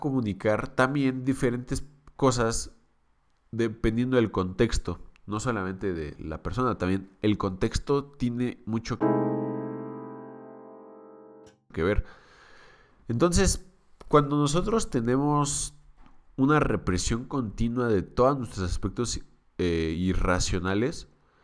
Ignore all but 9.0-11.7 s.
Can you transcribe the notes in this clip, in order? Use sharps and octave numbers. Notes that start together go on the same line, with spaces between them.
C3 G#3 A3 D#4 E4